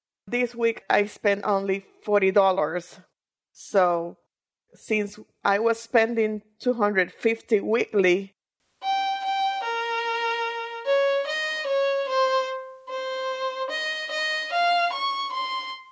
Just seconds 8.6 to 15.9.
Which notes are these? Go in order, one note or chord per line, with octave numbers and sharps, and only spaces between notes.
G5
G5
A#4
C#5
D#5
C#5
C5
C5
D#5
D#5
F5
C#6
C6